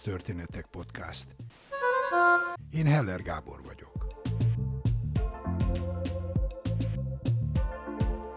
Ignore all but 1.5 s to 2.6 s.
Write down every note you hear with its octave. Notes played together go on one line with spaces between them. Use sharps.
C#5
B4
C5
C#5
F4